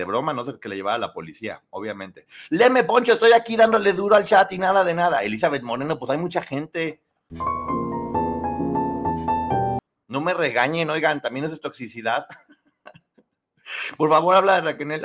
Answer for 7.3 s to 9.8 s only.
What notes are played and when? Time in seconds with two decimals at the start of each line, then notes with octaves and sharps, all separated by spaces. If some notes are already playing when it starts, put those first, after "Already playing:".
Already playing: E2
7.40 C6
7.46 C#6
7.68 C#3 F3 A#3 C6
7.92 A#5
8.14 E2 A5
8.44 G#5
8.59 C#3 F3 A#3
8.75 A5
9.05 E2 A5
9.28 A5
9.50 B2 G3 B3 G5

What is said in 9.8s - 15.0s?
No me regañen, oigan, también es toxicidad. Por favor, habla de Raquel.